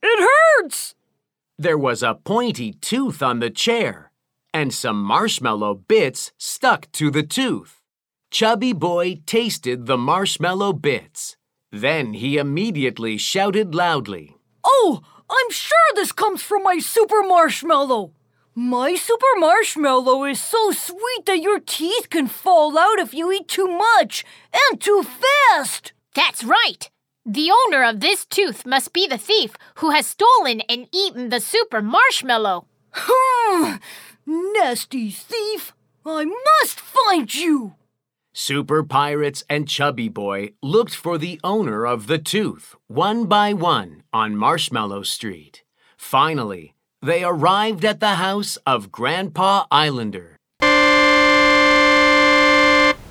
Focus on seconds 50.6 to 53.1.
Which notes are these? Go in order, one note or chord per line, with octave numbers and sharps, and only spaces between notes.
D4 C5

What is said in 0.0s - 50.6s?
It hurts! There was a pointy tooth on the chair, and some marshmallow bits stuck to the tooth. Chubby Boy tasted the marshmallow bits. Then he immediately shouted loudly. Oh, I'm sure this comes from my super marshmallow. My super marshmallow is so sweet that your teeth can fall out if you eat too much and too fast. That's right! The owner of this tooth must be the thief who has stolen and eaten the super marshmallow. Hmm, nasty thief. I must find you. Super Pirates and Chubby Boy looked for the owner of the tooth, one by one, on Marshmallow Street. Finally, they arrived at the house of Grandpa Islander.